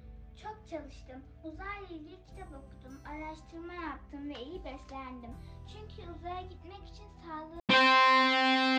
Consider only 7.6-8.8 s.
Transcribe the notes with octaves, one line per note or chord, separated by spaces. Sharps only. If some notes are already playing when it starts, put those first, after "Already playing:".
C4 C5